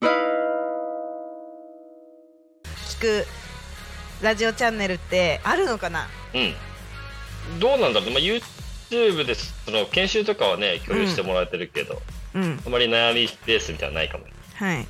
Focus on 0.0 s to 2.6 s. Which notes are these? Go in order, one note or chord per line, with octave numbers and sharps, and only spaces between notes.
D#4 E4 B4 D#5 F5